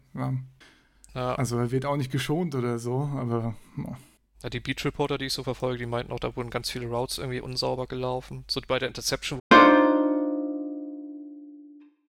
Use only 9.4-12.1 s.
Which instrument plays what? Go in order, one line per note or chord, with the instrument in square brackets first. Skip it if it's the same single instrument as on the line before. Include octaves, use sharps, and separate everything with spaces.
[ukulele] D4 D#4 F4 C5